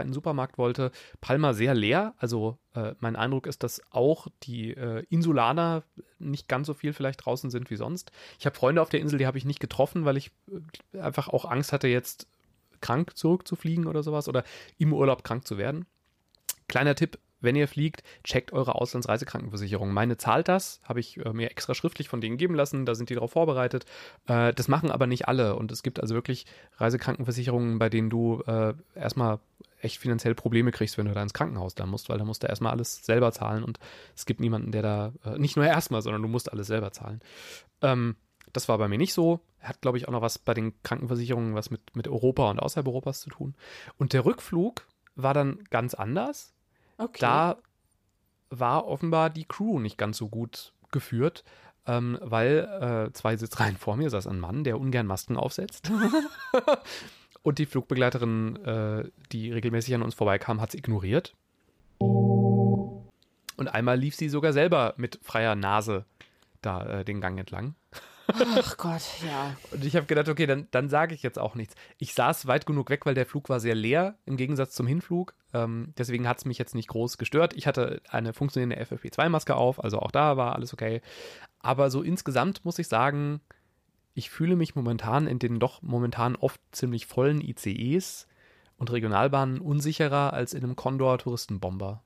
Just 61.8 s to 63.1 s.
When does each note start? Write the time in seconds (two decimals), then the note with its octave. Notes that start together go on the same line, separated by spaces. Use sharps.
62.01 A#2 G3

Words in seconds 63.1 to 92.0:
Und einmal lief sie sogar selber mit freier Nase da äh, den Gang entlang. Ach Gott, ja. Und ich habe gedacht, okay, dann, dann sage ich jetzt auch nichts. Ich saß weit genug weg, weil der Flug war sehr leer im Gegensatz zum Hinflug. Ähm, deswegen hat es mich jetzt nicht groß gestört. Ich hatte eine funktionierende FFP2-Maske auf, also auch da war alles okay. Aber so insgesamt muss ich sagen, ich fühle mich momentan in den doch momentan oft ziemlich vollen ICEs und Regionalbahnen unsicherer als in einem Condor-Touristenbomber.